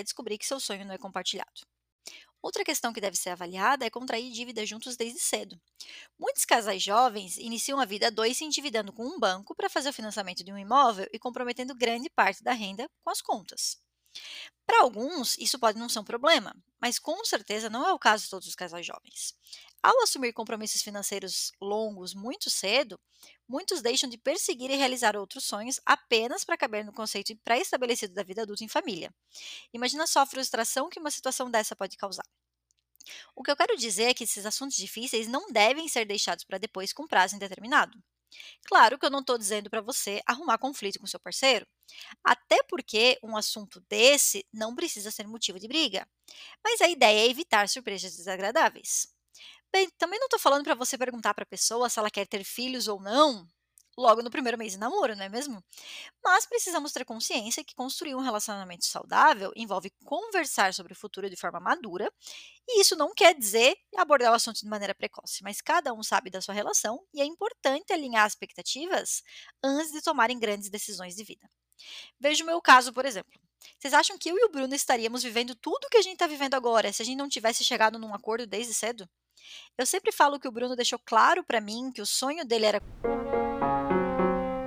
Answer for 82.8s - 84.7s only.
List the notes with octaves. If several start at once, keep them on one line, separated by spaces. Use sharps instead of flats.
A#3 C#4
C4
C#4
A#3
C#3
F#3 C4
F#3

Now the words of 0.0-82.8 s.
descobrir que seu sonho não é compartilhado. Outra questão que deve ser avaliada é contrair dívidas juntos desde cedo. Muitos casais jovens iniciam a vida a dois se endividando com um banco para fazer o financiamento de um imóvel e comprometendo grande parte da renda com as contas. Para alguns, isso pode não ser um problema, mas com certeza não é o caso de todos os casais jovens. Ao assumir compromissos financeiros longos muito cedo, muitos deixam de perseguir e realizar outros sonhos apenas para caber no conceito pré-estabelecido da vida adulta em família. Imagina só a frustração que uma situação dessa pode causar. O que eu quero dizer é que esses assuntos difíceis não devem ser deixados para depois com prazo indeterminado. Claro que eu não estou dizendo para você arrumar conflito com seu parceiro, até porque um assunto desse não precisa ser motivo de briga. Mas a ideia é evitar surpresas desagradáveis. Bem, também não estou falando para você perguntar para a pessoa se ela quer ter filhos ou não, logo no primeiro mês de namoro, não é mesmo? Mas precisamos ter consciência que construir um relacionamento saudável envolve conversar sobre o futuro de forma madura, e isso não quer dizer abordar o assunto de maneira precoce, mas cada um sabe da sua relação e é importante alinhar as expectativas antes de tomarem grandes decisões de vida. Veja o meu caso, por exemplo. Vocês acham que eu e o Bruno estaríamos vivendo tudo o que a gente está vivendo agora se a gente não tivesse chegado num acordo desde cedo? Eu sempre falo que o Bruno deixou claro para mim que o sonho dele era